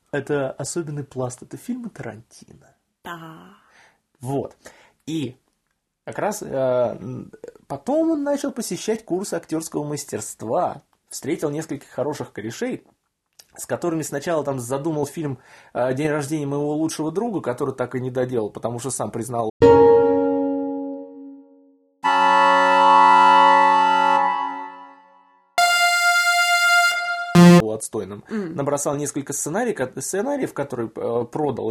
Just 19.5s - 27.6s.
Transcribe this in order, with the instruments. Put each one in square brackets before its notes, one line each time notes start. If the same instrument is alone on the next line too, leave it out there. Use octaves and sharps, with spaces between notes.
[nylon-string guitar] C#4 A#4
[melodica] F#3 C#4 A5 B5
[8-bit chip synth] F5
F3